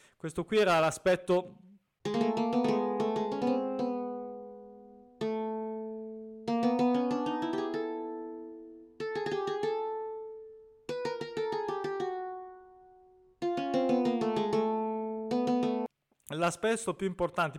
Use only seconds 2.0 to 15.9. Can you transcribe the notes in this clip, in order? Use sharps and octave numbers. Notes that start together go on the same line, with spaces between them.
G#3
A#3
A3
A#3
B3
G#3 A3
A3
G#3
C#4
B3
C4
B3
A3
A#3
B3
B3
C#4
D4
D#4
E4
G4 G#4
A4
A4
G#4
G#4
G4
G#4
A4
B4
A#4
A#4
A4
G#4
G4
G4
F#4
F4
C#4
C4
B3
A#3
A3
G#3
A3
B3
B3
A3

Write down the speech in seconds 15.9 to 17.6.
l'aspetto più importante.